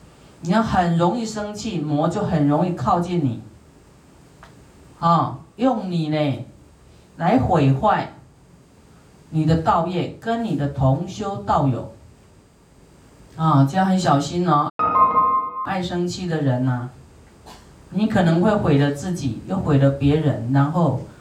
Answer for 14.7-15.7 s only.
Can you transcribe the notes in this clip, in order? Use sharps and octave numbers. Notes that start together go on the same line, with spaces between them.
D#6
C6
C6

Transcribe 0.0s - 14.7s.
你要很容易生气，魔就很容易靠近你，啊，用你呢来毁坏你的道业，跟你的同修道友，啊，这样很小心哦。